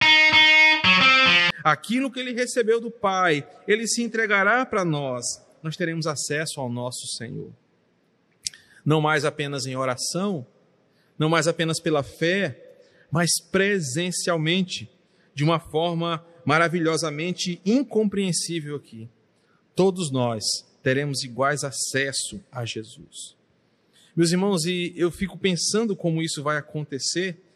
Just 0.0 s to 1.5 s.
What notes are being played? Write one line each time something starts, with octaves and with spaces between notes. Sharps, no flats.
D#4
D#4
F#3
C4
F3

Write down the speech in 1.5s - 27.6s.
Aquilo que ele recebeu do Pai, ele se entregará para nós. Nós teremos acesso ao nosso Senhor. Não mais apenas em oração, não mais apenas pela fé, mas presencialmente, de uma forma maravilhosamente incompreensível aqui. Todos nós teremos iguais acesso a Jesus. Meus irmãos, e eu fico pensando como isso vai acontecer,